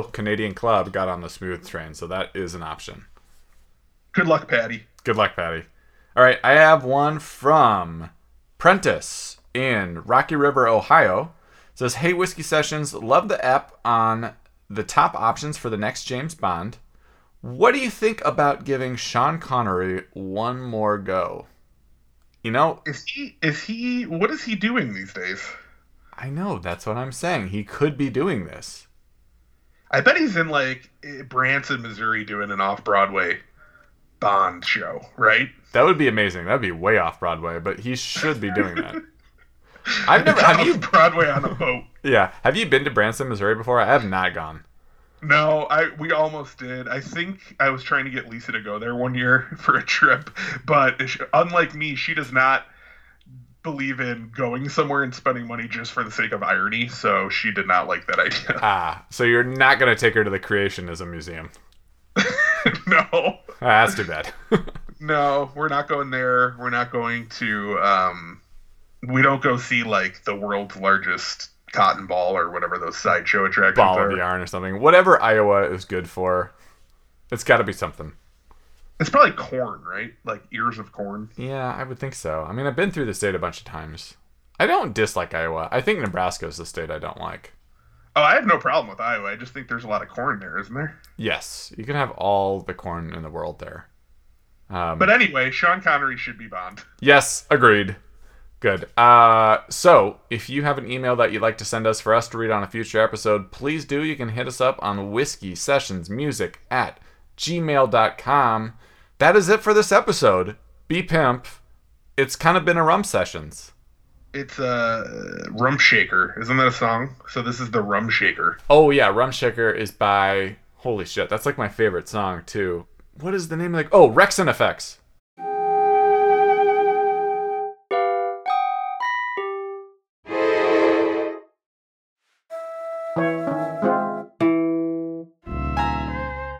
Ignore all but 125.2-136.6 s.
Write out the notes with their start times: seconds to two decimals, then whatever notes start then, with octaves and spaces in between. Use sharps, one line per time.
125.42 G#4 G5
127.91 G4 B4 F5
128.46 F#5 G5 D#6
129.00 B5 A#6 B6
129.37 G4
130.29 E4 F#4 G#4 A4 C5 D#5
132.51 E5
133.16 E3 C#5
133.47 D#3 C#4
133.82 G#3 C4 F4
134.40 E3
135.47 D#1 C#2 B3 F4 E5
135.77 G#5 A#5
136.11 C5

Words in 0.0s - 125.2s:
Canadian Club got on the smooth train, so that is an option. Good luck, Patty. Good luck, Patty. All right, I have one from Prentice in Rocky River, Ohio. It says, "Hey, Whiskey Sessions, love the app on the top options for the next James Bond. What do you think about giving Sean Connery one more go? You know, Is he? Is he? What is he doing these days? I know that's what I'm saying. He could be doing this. I bet he's in like eh, Branson, Missouri, doing an off-Broadway Bond show, right? That would be amazing. That'd be way off Broadway, but he should be doing that. I've never. Have you? Broadway on a boat? Yeah. Have you been to Branson, Missouri before? I have not gone. No, I we almost did. I think I was trying to get Lisa to go there one year for a trip, but sh- unlike me, she does not believe in going somewhere and spending money just for the sake of irony. So she did not like that idea. Ah, so you're not gonna take her to the Creationism Museum. no, Ah, that's too bad. no, we're not going there. We're not going to. um We don't go see like the world's largest cotton ball or whatever those sideshow attractions Ball are. of yarn or something. Whatever Iowa is good for, it's got to be something. It's probably corn, right? Like ears of corn. Yeah, I would think so. I mean, I've been through the state a bunch of times. I don't dislike Iowa. I think Nebraska is the state I don't like. Oh, I have no problem with Iowa. I just think there's a lot of corn there, isn't there? Yes, you can have all the corn in the world there. Um, But anyway, Sean Connery should be Bond. Yes, agreed. Good. Uh, so, if you have an email that you'd like to send us for us to read on a future episode, please do. You can hit us up on whiskey sessions music at gmail.com. That is it for this episode. B Pimp. It's kind of been a rum sessions. It's uh, Rum Shaker. Isn't that a song? So this is the Rum Shaker. Oh yeah, Rum Shaker is by holy shit. That's like my favorite song too. What is the name? of Like oh, Wreckx-n-Effects.